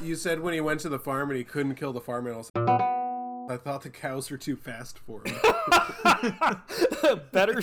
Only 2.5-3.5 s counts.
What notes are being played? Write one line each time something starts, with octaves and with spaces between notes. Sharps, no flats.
A#2
B3
B3